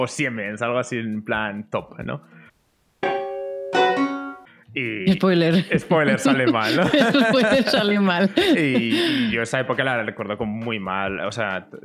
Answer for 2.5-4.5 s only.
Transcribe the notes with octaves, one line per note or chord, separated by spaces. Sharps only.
G4 C#5 G5
F#3 F#4 B4
C#4